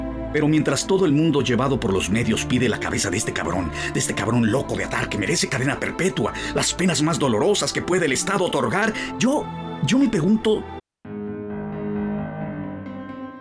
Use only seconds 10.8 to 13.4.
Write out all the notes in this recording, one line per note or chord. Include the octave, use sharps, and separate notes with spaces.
G#2
G#2
G#1
G#2
G#1
G#1
G2
C4
C4
C4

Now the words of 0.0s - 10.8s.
Pero mientras todo el mundo llevado por los medios pide la cabeza de este cabrón, de este cabrón loco de atar que merece cadena perpetua, las penas más dolorosas que puede el Estado otorgar, yo, yo me pregunto